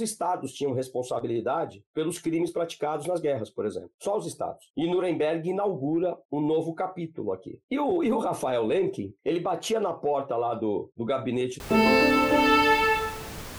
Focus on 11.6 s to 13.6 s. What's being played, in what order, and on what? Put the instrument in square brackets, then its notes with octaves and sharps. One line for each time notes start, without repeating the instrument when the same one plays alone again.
[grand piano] A3 [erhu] A4
[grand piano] C4
D4
C4
[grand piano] D4 [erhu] A4